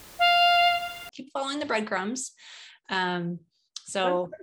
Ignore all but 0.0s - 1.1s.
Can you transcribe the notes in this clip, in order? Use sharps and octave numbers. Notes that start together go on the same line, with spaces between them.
F5